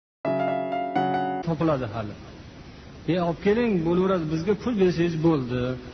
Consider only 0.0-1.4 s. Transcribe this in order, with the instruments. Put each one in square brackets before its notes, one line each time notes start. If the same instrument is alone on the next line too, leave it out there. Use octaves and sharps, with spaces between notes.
[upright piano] C#3 F#3 E5
F5
E5
F5
C#3 F#3 F#5
F#5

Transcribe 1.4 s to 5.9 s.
topiladi hali. E olib keling bo'laveradi bizga pul bersangiz bo'ldi.